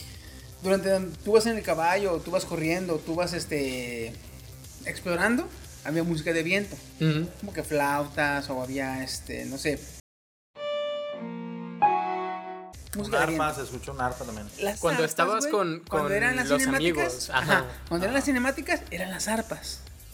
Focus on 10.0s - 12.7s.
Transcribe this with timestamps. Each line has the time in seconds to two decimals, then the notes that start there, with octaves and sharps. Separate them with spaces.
10.57 D5
11.14 F3 A#3
11.82 F#3 E4 F#4 G#5